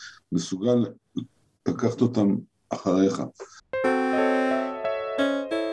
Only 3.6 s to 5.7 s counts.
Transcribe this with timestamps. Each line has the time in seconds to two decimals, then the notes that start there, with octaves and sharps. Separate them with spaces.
3.73 C5
3.84 C4 F#4 A4
4.13 D#5
4.18 A4 C#5
4.51 C#5 E5
4.84 C#5 E5
5.18 C#4 C5 D#5
5.51 E4 A4 C#5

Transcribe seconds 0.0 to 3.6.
מסוגל לקחת אותם אחריך.